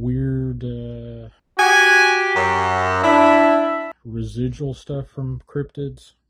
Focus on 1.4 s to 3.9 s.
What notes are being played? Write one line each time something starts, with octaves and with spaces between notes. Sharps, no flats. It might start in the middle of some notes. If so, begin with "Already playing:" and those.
F#4 G4 G#5
F#2
D4 E4 E5